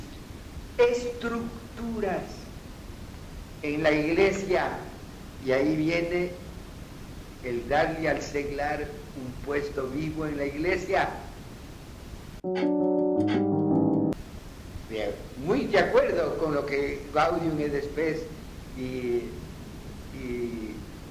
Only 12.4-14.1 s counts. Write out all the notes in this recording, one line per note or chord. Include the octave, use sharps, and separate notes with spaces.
F#3
D4
F#3
F#3
G#2
G3
D#3
A1